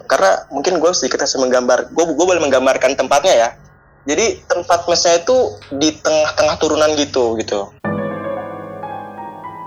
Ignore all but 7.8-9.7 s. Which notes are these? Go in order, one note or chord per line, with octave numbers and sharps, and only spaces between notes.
G#1 G#2 E3 G#3 B3 D5
C#5
C5
C#5
F#5
G#5
G5
A#5
B5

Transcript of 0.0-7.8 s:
Karena mungkin gue sedikit kasih menggambar gue gue boleh menggambarkan tempatnya ya. Jadi tempat mesnya itu di tengah-tengah turunan gitu gitu.